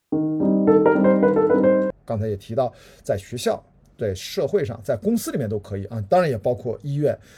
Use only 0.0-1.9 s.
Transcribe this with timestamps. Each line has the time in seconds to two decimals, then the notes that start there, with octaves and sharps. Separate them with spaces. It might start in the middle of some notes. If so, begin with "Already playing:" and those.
0.12 D#3
0.40 G3 C4 D#4
0.67 D#3 A4
0.86 A#4
0.95 G3 C4 D#4
1.04 C5
1.22 D#3 B4
1.36 A4
1.50 G3 C4 D#4 B4
1.63 C5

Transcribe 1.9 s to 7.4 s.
刚才也提到，在学校、在社会上、在公司里面都可以啊。当然也包括医院、